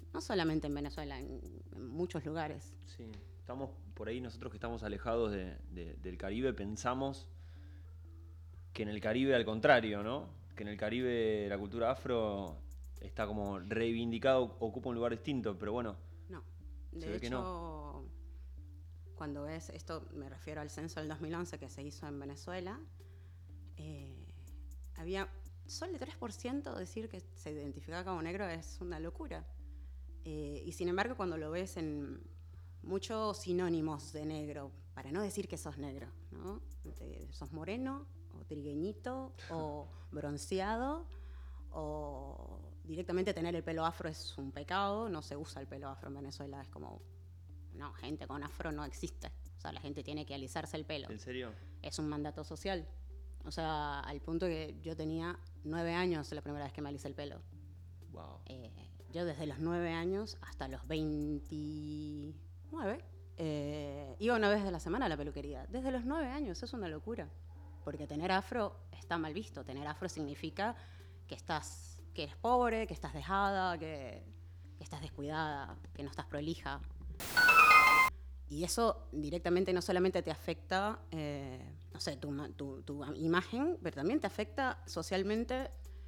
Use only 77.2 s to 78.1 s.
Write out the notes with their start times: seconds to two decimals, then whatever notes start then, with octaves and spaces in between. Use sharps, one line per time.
77.37 F#6
77.48 E6
77.59 D#6
77.71 C6
77.87 C6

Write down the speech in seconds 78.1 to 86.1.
Y eso directamente no solamente te afecta, eh, no sé, tu, tu, imagen, pero también te afecta socialmente